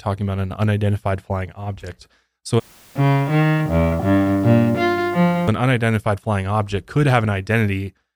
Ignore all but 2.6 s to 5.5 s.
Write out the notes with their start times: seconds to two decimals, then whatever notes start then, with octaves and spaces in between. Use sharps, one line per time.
2.97 C#3
3.30 D#3
3.70 E2
4.03 G2
4.44 A#2
4.78 F4
5.14 F3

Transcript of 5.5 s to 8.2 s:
an unidentified flying object could have an identity